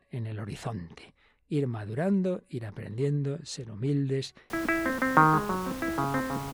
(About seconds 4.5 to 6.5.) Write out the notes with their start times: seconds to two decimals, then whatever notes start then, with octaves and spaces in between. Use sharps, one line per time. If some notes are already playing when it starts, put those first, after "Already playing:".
4.53 E4
4.69 E4
4.86 C4
5.02 C4
5.17 D#3
5.33 G#3
5.49 F#3
5.66 C4
5.82 E4
5.98 C#3
6.14 C4
6.30 C#3